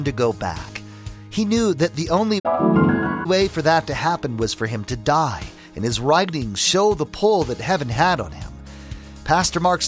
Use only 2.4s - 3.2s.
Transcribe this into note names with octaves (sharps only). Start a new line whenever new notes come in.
D5 E5 F#5 G#5 B5 D6
E3 F#3 A3 C4 F#4
E2 G2 D3 A4 C6 F6
F#6 G#6
B5 C#6 F#6